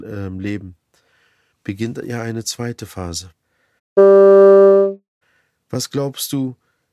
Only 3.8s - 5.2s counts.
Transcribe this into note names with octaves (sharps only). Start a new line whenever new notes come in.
G3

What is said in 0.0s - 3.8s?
ähm, leben. Beginnt ja eine zweite Phase.